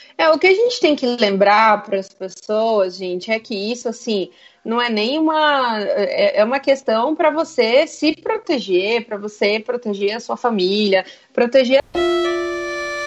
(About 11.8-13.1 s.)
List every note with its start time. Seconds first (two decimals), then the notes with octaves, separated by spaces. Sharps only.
11.95 F4 E5
12.25 D5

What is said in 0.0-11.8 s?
É, o que a gente tem que lembrar para as pessoas, gente, é que isso, assim, não é nem uma. É, é uma questão para você se proteger, para você proteger a sua família, proteger